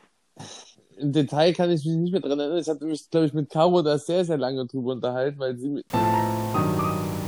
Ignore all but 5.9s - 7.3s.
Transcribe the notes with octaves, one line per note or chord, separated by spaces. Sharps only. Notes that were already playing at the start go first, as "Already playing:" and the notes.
A2 F3 A3 C4 A5
A5
A#5
G2 D#3 F#3 D#6
D6
D#6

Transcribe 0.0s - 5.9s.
im Detail kann ich mich nicht mehr dran erinnern. Ich hatte mich, glaube ich, mit Caro da sehr, sehr lange drüber unterhalten, weil sie